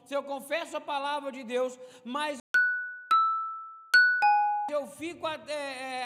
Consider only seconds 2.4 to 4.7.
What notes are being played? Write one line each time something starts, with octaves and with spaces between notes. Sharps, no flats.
F#6
E6
F#6
G#5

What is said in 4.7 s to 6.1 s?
eu fico é, é,